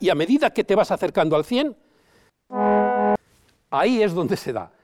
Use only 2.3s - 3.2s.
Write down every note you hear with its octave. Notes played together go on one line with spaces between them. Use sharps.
G#3 B3
G#3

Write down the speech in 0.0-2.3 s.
y a medida que te vas acercando al 100,